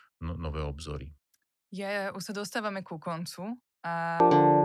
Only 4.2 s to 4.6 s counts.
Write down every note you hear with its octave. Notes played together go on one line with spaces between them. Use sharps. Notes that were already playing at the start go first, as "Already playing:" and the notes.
Already playing: F3 A#3 D4 G4 A#4
D3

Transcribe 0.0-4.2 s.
no, nové obzory. Ja, už sa dostávame ku koncu a